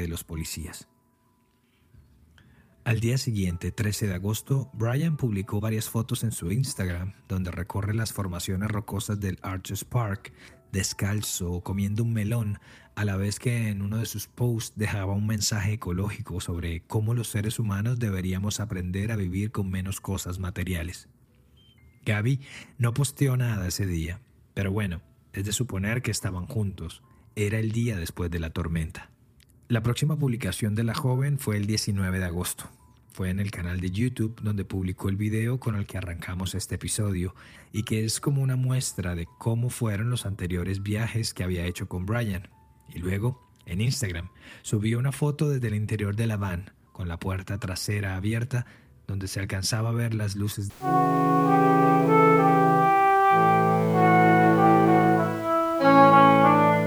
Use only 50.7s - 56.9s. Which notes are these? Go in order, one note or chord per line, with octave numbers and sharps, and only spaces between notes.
C#3 E3 F#4
G4
A4
G4
A2 E3
F#4
G4
F#4
E4
A2 E3 C#4
C#4
D4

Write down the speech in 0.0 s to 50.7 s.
de los policías. Al día siguiente, 13 de agosto, Brian publicó varias fotos en su Instagram donde recorre las formaciones rocosas del Arches Park descalzo, comiendo un melón, a la vez que en uno de sus posts dejaba un mensaje ecológico sobre cómo los seres humanos deberíamos aprender a vivir con menos cosas materiales. Gaby no posteó nada ese día, pero bueno, es de suponer que estaban juntos. Era el día después de la tormenta. La próxima publicación de la joven fue el 19 de agosto. Fue en el canal de YouTube donde publicó el video con el que arrancamos este episodio y que es como una muestra de cómo fueron los anteriores viajes que había hecho con Brian. Y luego, en Instagram, subió una foto desde el interior de la van, con la puerta trasera abierta, donde se alcanzaba a ver las luces